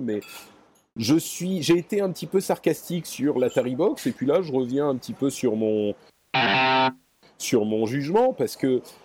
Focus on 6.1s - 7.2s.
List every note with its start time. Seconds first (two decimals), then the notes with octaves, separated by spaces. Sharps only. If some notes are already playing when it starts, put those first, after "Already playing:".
6.35 C3
6.41 A#2
6.47 G2
6.53 C3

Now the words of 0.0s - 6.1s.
Mais je suis, j'ai été un petit peu sarcastique sur l'Atari Box, et puis là, je reviens un petit peu sur mon,